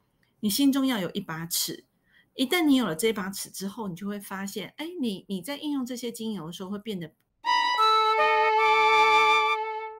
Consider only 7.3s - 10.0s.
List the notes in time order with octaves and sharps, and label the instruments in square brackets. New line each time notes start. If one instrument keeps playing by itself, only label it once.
[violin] A#5 B5
[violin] A4 [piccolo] E6
[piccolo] D#5
D6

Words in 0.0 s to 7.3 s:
你心中要有一把尺，一旦你有了这把尺之后，你就会发现，哎，你你在应用这些精油的时候会变得